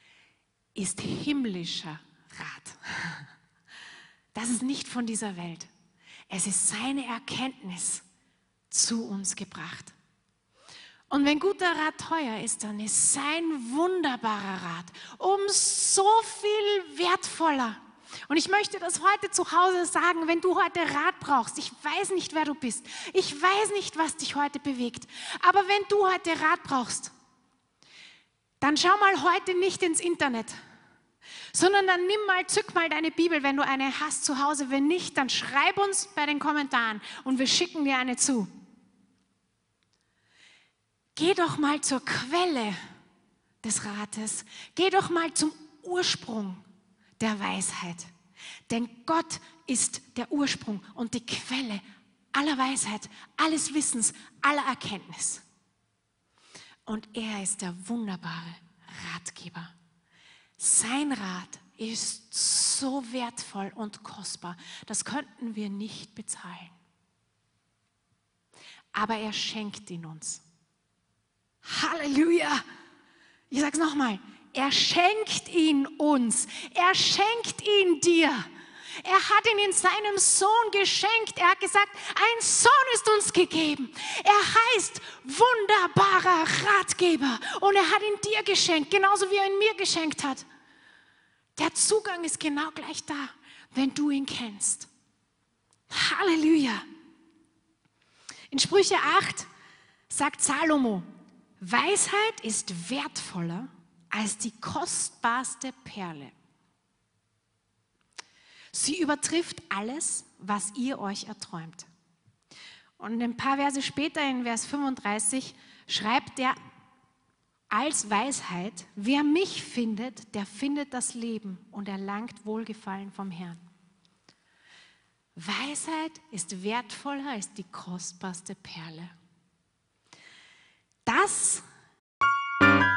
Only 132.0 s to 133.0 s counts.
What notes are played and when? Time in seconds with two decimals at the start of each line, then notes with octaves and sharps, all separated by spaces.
132.21 C#6 F6
132.61 G2 C#4 D6 F6 A6 D7
132.80 B5 G6 G#6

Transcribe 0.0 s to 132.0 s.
ist himmlischer Rat. Das ist nicht von dieser Welt. Es ist seine Erkenntnis zu uns gebracht. Und wenn guter Rat teuer ist, dann ist sein wunderbarer Rat um so viel wertvoller und ich möchte das heute zu Hause sagen, wenn du heute Rat brauchst. Ich weiß nicht, wer du bist. Ich weiß nicht, was dich heute bewegt. Aber wenn du heute Rat brauchst, dann schau mal heute nicht ins Internet, sondern dann nimm mal, zück mal deine Bibel, wenn du eine hast zu Hause. Wenn nicht, dann schreib uns bei den Kommentaren und wir schicken dir eine zu. Geh doch mal zur Quelle des Rates. Geh doch mal zum Ursprung der Weisheit. Denn Gott ist der Ursprung und die Quelle aller Weisheit, alles Wissens, aller Erkenntnis. Und er ist der wunderbare Ratgeber. Sein Rat ist so wertvoll und kostbar, das könnten wir nicht bezahlen. Aber er schenkt ihn uns. Halleluja! Ich sage es nochmal, er schenkt ihn uns. Er schenkt ihn dir. Er hat ihn in seinem Sohn geschenkt. Er hat gesagt, ein Sohn ist uns gegeben. Er heißt wunderbarer Ratgeber. Und er hat ihn dir geschenkt, genauso wie er ihn mir geschenkt hat. Der Zugang ist genau gleich da, wenn du ihn kennst. Halleluja. In Sprüche 8 sagt Salomo, Weisheit ist wertvoller als die kostbarste Perle. Sie übertrifft alles, was ihr euch erträumt. Und ein paar Verse später, in Vers 35, schreibt er als Weisheit, wer mich findet, der findet das Leben und erlangt Wohlgefallen vom Herrn. Weisheit ist wertvoller als die kostbarste Perle. Das